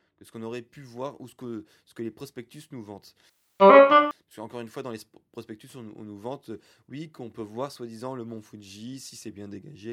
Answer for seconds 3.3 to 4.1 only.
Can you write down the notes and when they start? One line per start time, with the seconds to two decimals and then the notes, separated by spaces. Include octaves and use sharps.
3.61 G3
3.71 C#4
3.91 D4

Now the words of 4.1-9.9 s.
Parce qu'encore une fois, dans les prospectus, on, nous vante, oui, qu'on peut voir soi-disant le mont Fuji, si c'est bien dégagé,